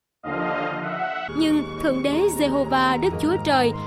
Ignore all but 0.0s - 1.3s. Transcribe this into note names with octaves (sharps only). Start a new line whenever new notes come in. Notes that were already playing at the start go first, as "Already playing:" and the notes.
D#2 D3 F3 D#5 F5
E5 F#5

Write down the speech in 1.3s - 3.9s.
Nhưng Thượng Đế Jehovah Đức Chúa Trời